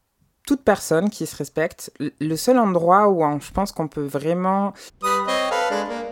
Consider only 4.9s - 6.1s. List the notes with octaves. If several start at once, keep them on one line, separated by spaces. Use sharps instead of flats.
G3 B4 D#6
C4 C#5 D#5
A4 B4 F5
G#3 D4
A#3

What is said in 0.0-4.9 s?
toute personne qui se respecte, le seul endroit où on- je pense qu'on peut vraiment